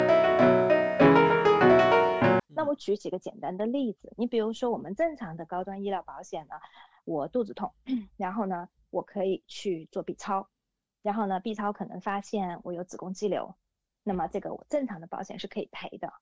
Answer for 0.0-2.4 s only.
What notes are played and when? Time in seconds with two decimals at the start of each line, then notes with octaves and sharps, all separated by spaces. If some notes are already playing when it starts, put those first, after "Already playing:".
Already playing: B2 F#3 D#4
0.09 E4
0.24 F#4
0.39 B2 F#3 E4
0.70 D#4
1.00 C#3 E3 G#3 C#4
1.15 A#4
1.30 A#4
1.45 G#4
1.61 B2 F#3 F#4
1.70 E4
1.79 F#4
1.92 A#4
2.21 A#2 F#3